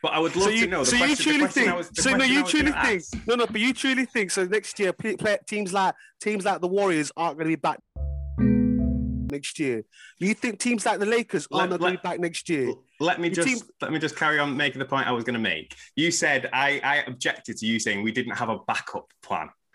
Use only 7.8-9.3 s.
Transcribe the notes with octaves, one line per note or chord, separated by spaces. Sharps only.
C#2
B2 G#3 B3
C#2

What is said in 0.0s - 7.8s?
But I would love so you, to know. The so question, you truly think? Was- so no, you truly think? ask- No, no, but you truly think so. Next year, play, play, teams like teams like the Warriors aren't going to be back